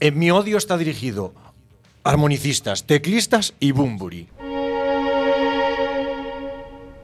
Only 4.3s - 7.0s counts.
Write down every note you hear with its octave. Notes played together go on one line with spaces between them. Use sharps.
C#4 A#4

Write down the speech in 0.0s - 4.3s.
en mi odio está dirigido a armonicistas, teclistas y Bumburi.